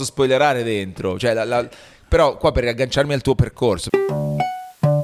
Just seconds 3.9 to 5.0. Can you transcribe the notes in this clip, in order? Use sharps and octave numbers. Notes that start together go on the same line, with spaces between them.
G4
D2
F#5
D3